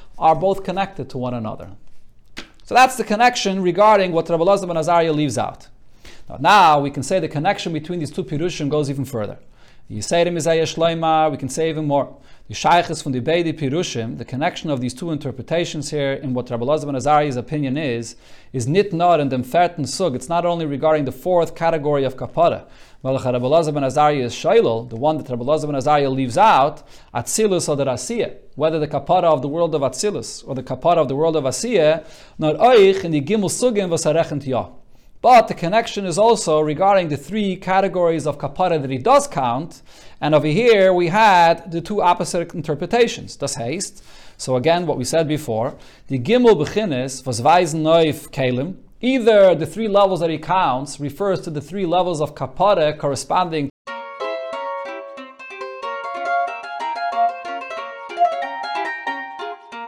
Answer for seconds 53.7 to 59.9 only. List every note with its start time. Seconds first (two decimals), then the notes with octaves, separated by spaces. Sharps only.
53.87 A#3 A#4 C#5
54.20 E4 G#4 C5 E5
54.53 C#4 A#4 C#5
54.85 E4 G4
55.17 C4
55.39 C5
55.50 G4
55.61 C5
55.82 A#3 A#4 C#5
56.04 C#5 F5
56.14 C#4 F4
56.25 C#5 F5
56.47 A#3 E5 G5
56.63 F5 G#5
56.80 E4 G#4 G5 A#5
56.96 F5 G#5
57.12 A#3 C#5 F5
57.29 C5
57.45 C#4 F4 A#4
57.61 C5
57.70 E5
57.77 A#3 A#4 C#5
58.09 F4 G#4 G5
58.17 F5
58.25 E5
58.32 C#5 F5
58.42 C#4 G5 A#5
58.63 F5 G#5
58.75 E4 G4
58.85 G5 A#5
59.07 C#4 G5 A#5
59.39 F4 G#4
59.72 A#3